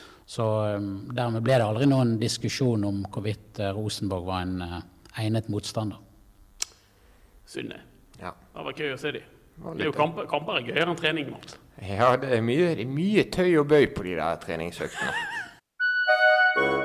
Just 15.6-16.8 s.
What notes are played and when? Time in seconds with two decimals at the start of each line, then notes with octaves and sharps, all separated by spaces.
15.80 F#6
16.08 D#5 F#5
16.56 C#2 E4 C#6